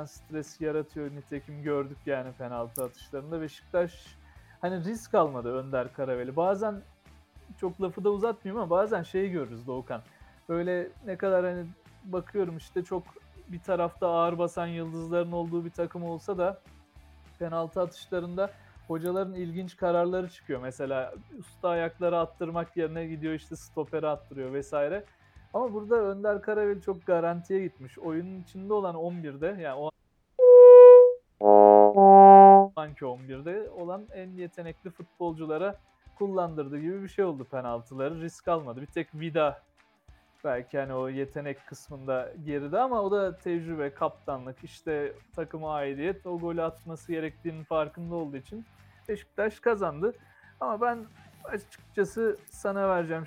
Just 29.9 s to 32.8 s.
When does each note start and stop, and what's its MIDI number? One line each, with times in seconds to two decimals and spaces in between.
30.41 31.09 71
31.43 31.86 44
31.97 32.61 55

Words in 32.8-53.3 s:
anki 11'de olan en yetenekli futbolculara kullandırdığı gibi bir şey oldu penaltıları. Risk almadı. Bir tek Vida belki hani o yetenek kısmında geride ama o da tecrübe, kaptanlık, işte takıma aidiyet, o golü atması gerektiğinin farkında olduğu için Beşiktaş kazandı. Ama ben açıkçası sana vereceğim